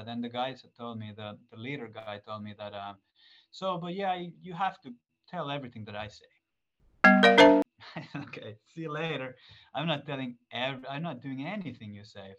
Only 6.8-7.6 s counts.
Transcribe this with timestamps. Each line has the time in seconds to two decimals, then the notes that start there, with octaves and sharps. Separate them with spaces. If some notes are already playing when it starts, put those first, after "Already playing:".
7.04 G3 B3
7.23 A#4 D5 F5
7.38 D4 A#4 C5 E5 A5